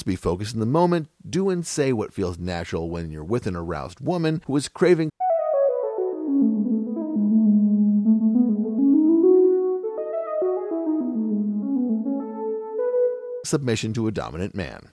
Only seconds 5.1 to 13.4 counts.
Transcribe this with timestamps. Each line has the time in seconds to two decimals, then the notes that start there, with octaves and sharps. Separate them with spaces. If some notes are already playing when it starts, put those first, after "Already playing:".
5.20 F#5
5.30 E5
5.39 D#5
5.54 C#5
5.69 B4
5.83 A4
5.98 F#4
6.13 D#4
6.28 C#4
6.42 A3
6.57 G#3
6.65 B3
6.71 A3
6.87 B3
6.96 E4
7.02 D#4
7.16 G#3
7.31 A3
7.46 G#3
8.05 A3
8.20 A3
8.35 B3
8.49 G#3
8.65 A3
8.78 C#4
8.94 D#4
9.09 E4
9.23 F#4
9.83 A4
9.98 D#5
10.13 E5
10.27 D#5
10.42 F#4
10.57 G#4
10.71 E4
10.86 D#4
11.00 B3
11.15 A3
11.31 G#3
11.62 C#4
11.76 B3
11.89 A3
12.05 C#4
12.20 A4
12.78 B4
12.93 B4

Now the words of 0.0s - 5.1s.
Be focused in the moment. Do and say what feels natural when you're with an aroused woman who is craving